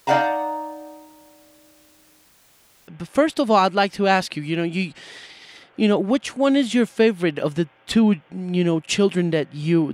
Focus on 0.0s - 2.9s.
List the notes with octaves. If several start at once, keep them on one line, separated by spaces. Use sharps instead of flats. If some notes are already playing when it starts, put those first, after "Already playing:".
D#4 D5 F5 F#5 A5 A#5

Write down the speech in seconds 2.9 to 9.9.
first of all i'd like to ask you you know you you know which one is your favorite of the two you know children that you